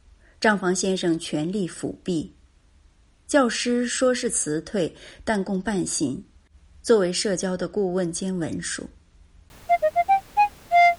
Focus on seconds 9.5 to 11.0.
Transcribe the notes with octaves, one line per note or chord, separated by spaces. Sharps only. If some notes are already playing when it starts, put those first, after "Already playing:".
F5
D#5
F5
G5
G#5
F5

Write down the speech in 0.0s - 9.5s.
账房先生全力辅弼，教师说是辞退，但供半薪，作为社交的顾问兼文书。